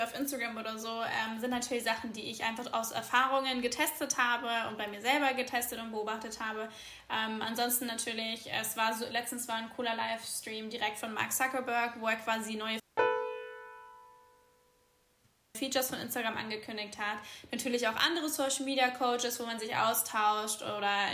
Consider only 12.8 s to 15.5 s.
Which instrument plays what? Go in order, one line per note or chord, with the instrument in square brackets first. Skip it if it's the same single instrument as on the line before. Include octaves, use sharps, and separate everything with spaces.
[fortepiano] A4 B4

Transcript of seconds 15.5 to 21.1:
Features von Instagram angekündigt hat. Natürlich auch andere Social Media Coaches, wo man sich austauscht oder